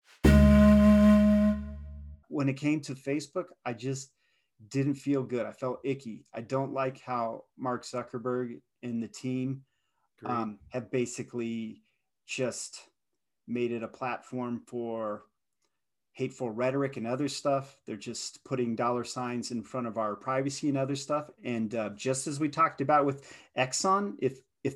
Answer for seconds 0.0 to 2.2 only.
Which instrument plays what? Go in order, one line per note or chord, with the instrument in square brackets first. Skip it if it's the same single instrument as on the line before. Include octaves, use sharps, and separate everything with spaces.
[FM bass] D2 [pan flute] G#3